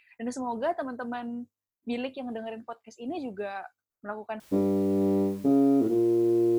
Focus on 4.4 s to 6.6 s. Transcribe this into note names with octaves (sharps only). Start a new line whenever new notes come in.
G2
C#3
A2
A#2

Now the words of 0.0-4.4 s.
Dan semoga teman-teman bilik yang dengerin podcast ini juga melakukan